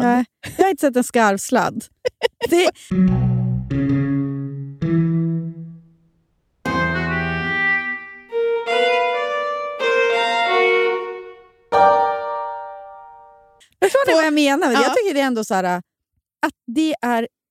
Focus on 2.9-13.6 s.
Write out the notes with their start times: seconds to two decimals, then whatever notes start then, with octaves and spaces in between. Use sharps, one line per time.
2.91 F#3
3.08 B1
3.71 C#3
3.89 C#3
4.82 E3
6.66 E2 C5
6.94 F#4
7.11 G4
8.30 A#4
8.67 B4 F5
9.13 D5
9.78 A#4 C5
10.12 F5 A#5
10.48 F#4 A#4
11.72 A#4 D5 G5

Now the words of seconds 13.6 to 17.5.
förstår ni vad jag menar? Ja. Jag tycker det är ändå så här, att det är